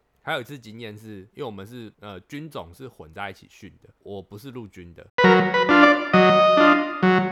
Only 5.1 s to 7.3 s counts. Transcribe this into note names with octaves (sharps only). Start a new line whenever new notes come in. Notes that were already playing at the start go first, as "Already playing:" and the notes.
B4
F#3 A#4
B4
D4 F4
D5
F#3 D#5
D4 F4
F#3